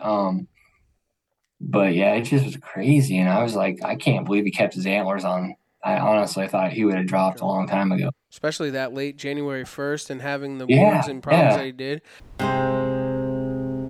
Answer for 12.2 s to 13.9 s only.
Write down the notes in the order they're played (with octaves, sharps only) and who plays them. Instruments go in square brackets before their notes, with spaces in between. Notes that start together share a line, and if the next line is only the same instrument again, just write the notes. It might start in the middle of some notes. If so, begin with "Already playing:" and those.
[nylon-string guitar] C3 G#3 C5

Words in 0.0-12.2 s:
Um, but yeah, it just was crazy, and I was like, I can't believe he kept his antlers on. I honestly thought he would have dropped a long time ago. Especially that late January first, and having the Yeah, wounds and problems yeah. that he did.